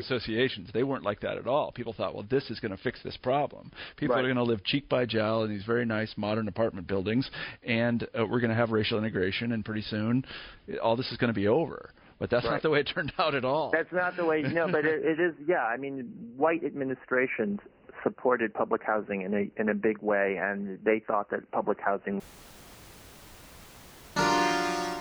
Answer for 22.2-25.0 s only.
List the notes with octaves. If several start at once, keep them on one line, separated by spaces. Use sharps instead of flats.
F3 F#3 D4 F4 G4 A#4